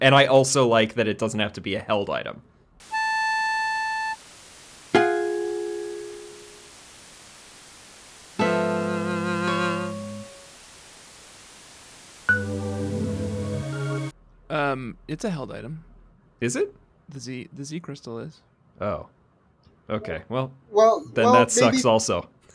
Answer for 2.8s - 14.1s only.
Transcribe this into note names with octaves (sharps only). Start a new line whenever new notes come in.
A5
F4 G#4 F#5
G#2 F3 B3 A4 E5
C#5
G2 G#3 D4 G4 B4 F#6
E2 C3 A3
C#3 D#4 C#6
G#4 F6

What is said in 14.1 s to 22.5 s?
Um, it's a held item. Is it? The Z the Z crystal is. Oh. Okay. Well, Well, then well, that sucks maybe, also.